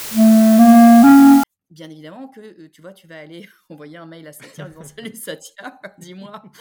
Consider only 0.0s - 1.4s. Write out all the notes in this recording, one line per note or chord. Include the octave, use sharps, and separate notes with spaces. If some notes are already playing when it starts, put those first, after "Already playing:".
A3
A#3
C#4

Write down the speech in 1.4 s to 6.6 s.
bien évidemment que euh, tu vois, tu vas aller envoyer un mail à Satya en disant Salut Satya, dis-moi,